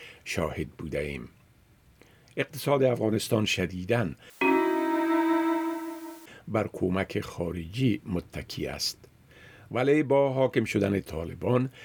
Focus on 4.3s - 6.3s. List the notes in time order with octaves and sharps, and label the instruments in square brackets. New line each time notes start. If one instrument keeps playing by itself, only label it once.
[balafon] C#4 F#4 [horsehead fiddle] D#4 E4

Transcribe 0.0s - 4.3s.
شاهد بوده ایم. اقتصاد افغانستان شدیداً